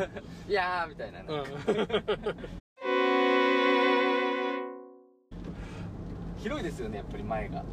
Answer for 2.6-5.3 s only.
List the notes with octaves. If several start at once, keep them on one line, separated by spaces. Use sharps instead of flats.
B3 C#4 F#4 B4 C5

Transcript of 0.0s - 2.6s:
いやーみたいななんか、